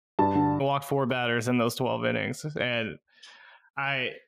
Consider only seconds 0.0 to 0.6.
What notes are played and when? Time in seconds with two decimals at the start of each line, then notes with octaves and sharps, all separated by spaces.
0.19 G2 A5
0.35 D3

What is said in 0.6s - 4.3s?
walked four batters in those 12 innings, and I